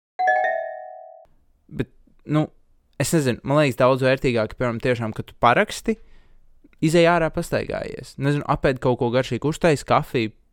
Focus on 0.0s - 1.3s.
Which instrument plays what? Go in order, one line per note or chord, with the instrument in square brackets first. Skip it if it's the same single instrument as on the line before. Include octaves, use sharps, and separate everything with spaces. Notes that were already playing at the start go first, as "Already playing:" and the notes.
[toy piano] F#5
D#5
G5
E5